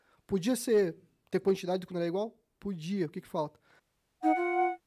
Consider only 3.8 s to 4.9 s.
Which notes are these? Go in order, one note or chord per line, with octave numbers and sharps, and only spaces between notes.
D#4 F#5
F4